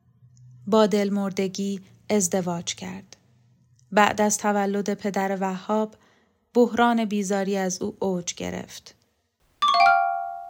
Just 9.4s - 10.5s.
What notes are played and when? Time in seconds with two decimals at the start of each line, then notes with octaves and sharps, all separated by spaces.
9.62 D6
9.68 C#6
9.74 F5
9.80 G5
9.86 F6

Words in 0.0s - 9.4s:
با دل مردگی ازدواج کرد. بعد از تولد پدر وهاب بحران بیزاری از او اوج گرفت.